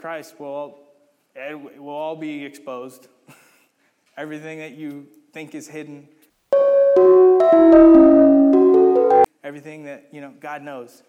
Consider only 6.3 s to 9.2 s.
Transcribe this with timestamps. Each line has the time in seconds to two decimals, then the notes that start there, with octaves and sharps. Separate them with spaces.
6.53 C#5
6.96 F#4
7.40 E5
7.52 E4
7.72 D#5
7.95 C#4
8.53 F#4
8.74 A4
8.96 B4
9.10 G5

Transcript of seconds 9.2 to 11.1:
everything that, you know, God knows.